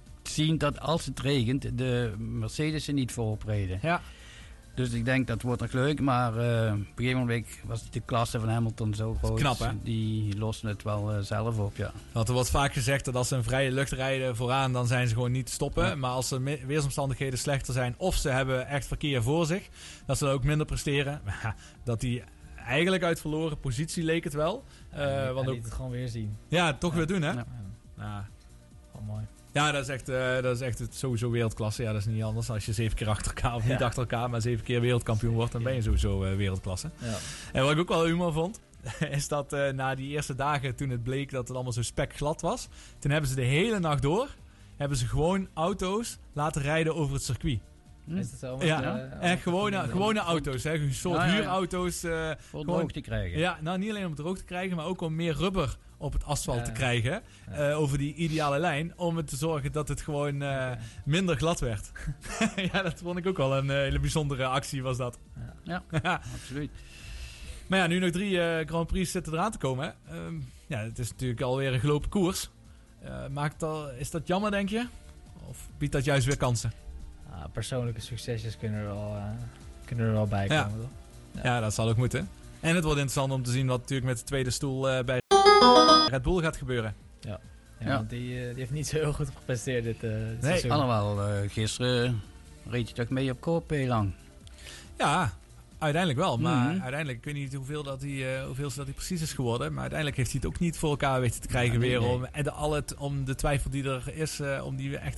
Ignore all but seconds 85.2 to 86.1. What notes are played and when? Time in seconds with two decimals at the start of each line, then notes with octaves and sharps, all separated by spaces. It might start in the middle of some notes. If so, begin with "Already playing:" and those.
85.31 G4
85.46 G#4
85.61 B3
85.76 D#4
85.88 D#4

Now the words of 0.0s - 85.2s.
zien dat als het regent, de Mercedes er niet voorop reden. Ja. Dus ik denk dat wordt nog leuk. Maar eh, op een gegeven moment was de klasse van Hamilton zo groot. knap, hè? Die lossen het wel eh, zelf op, ja. Er wordt vaak gezegd dat als ze een vrije lucht rijden vooraan, dan zijn ze gewoon niet te stoppen. Ja. Maar als de weersomstandigheden slechter zijn of ze hebben echt verkeer voor zich, dat ze dan ook minder presteren. Dat die eigenlijk uit verloren positie leek het wel. Hij want ook, het gewoon weer zien. ja, toch weer doen hè? Ja. Ja. Gewoon mooi. Ja, dat is echt, eh, dat is echt het sowieso wereldklasse. Ja, dat is niet anders. Als je zeven keer achter elkaar, of niet achter elkaar, maar zeven keer wereldkampioen wordt, dan ben je sowieso eh, wereldklasse. Ja. En wat ik ook wel humor vond, is dat eh, na die eerste dagen, toen het bleek dat het allemaal zo spekglad was, toen hebben ze de hele nacht door, hebben ze gewoon auto's laten rijden over het circuit. Is dat zo? Ja, eh, echt gewone, gewone auto's, hè. Een soort Ja, ja, ja. huurauto's. eh, Voor gewoon- droog te krijgen. Ja, nou niet alleen om het droog te krijgen, maar ook om meer rubber op het asfalt Ja. te krijgen. eh, over die ideale lijn. Om het te zorgen dat het gewoon minder glad werd. ja, dat vond ik ook wel een hele bijzondere actie was dat. Ja, absoluut. Maar ja, nu nog drie Grand Prix zitten eraan te komen. hè. Ehm, ja, het is natuurlijk alweer een gelopen koers. Maakt al, is dat jammer, denk je? Of biedt dat juist weer kansen? Ah, persoonlijke succesjes kunnen er wel, eh, kunnen er wel bij Ja. komen. toch? Ja. dat zal ook moeten. En het wordt interessant om te zien wat natuurlijk met de tweede stoel eh, bij